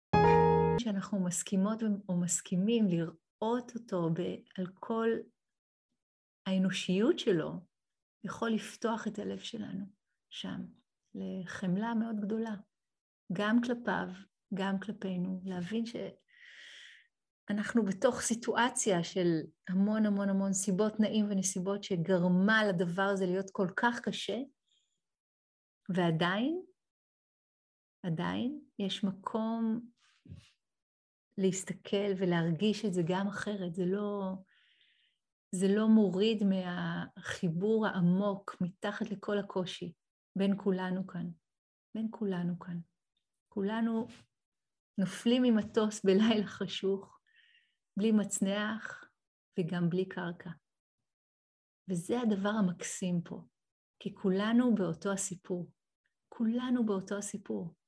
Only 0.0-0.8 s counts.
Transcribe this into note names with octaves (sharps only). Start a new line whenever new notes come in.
E2 G#4 G#5
A#4 A#5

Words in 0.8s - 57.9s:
שאנחנו מסכימות או מסכימים לראות אותו על כל האנושיות שלו, יכול לפתוח את הלב שלנו שם, לחמלה מאוד גדולה, גם כלפיו, גם כלפינו, להבין שאנחנו בתוך סיטואציה של המון המון המון סיבות, נעים ונסיבות שגרמה לדבר הזה להיות כל כך קשה, ועדיין עדיין יש מקום להסתכל ולהרגיש את זה גם אחרת, זה לא, זה לא מוריד מהחיבור העמוק מתחת לכל הקושי בין כולנו כאן, בין כולנו כאן. כולנו נופלים ממטוס בלילה חשוך, בלי מצנח וגם בלי קרקע. וזה הדבר המקסים פה, כי כולנו באותו הסיפור. כולנו באותו הסיפור.